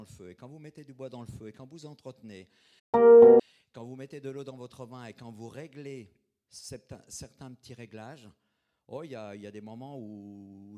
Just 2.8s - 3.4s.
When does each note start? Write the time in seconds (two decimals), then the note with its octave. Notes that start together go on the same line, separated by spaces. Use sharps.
2.94 A#3 A#4
3.22 B2